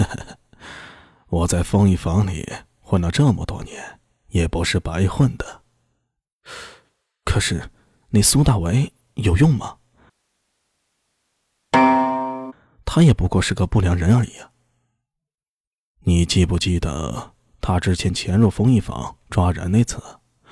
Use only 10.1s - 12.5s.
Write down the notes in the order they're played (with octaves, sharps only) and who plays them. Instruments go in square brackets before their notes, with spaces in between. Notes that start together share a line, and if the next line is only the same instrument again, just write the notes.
[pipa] C3 [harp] C4 D6 [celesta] A#5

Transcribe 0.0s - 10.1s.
我在风衣房里混了这么多年，也不是白混的。可是，那苏大为有用吗？